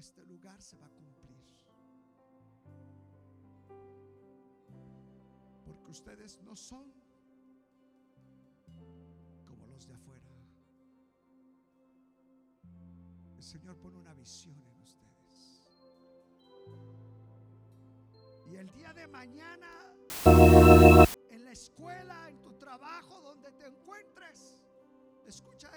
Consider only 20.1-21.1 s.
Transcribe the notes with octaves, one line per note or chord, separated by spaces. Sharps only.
E2 A#3 D#4 F4 F#4 E6